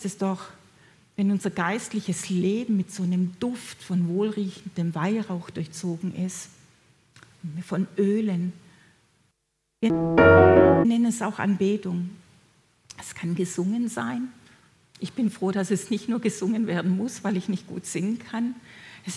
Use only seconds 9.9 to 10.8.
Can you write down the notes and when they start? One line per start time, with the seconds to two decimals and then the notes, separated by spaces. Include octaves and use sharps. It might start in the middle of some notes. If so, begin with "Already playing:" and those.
Already playing: E3
10.18 F#2 A#4
10.37 F#4
10.56 E3 C#4